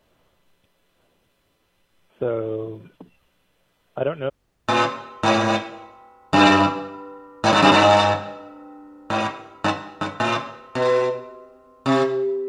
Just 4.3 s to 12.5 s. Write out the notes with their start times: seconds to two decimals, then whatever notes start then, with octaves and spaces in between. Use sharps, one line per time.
4.69 A2
5.23 G#2
6.33 F#2
7.44 G#2
7.53 G2
7.62 F#2
7.72 G2
9.10 G#2
9.64 G2
10.01 G2
10.20 A2
10.75 B2
11.86 C3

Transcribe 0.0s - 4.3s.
So I don't know